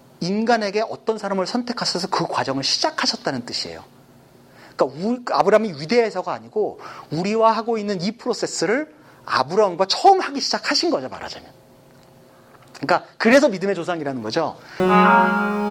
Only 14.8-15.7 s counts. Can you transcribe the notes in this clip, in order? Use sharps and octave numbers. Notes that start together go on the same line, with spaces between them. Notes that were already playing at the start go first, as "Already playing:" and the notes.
Already playing: F#3
G#3
G#3 A#3